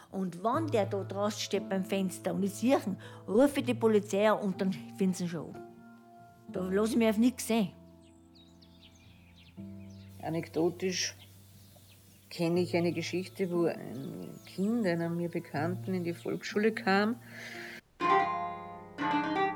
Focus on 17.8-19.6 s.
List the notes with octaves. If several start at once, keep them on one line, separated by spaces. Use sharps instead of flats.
G2 F3 G#3 F4
G4
F4
G#2 F3 G#3 D4
D4
D#4
G4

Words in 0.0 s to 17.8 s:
Und wenn der da draußen steht beim Fenster und ich sehe ihn, rufe ich die Polizei an und dann finden sie ihn schon. Da lasse ich mich auf nichts sehen. Anekdotisch kenne ich eine Geschichte, wo ein Kind einer mir Bekannten in die Volksschule kam.